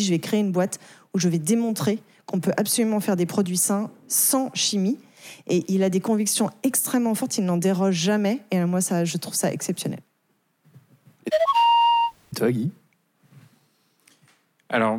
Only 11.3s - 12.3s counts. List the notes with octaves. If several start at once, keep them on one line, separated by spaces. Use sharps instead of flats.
D#5
E5
C#6
A#5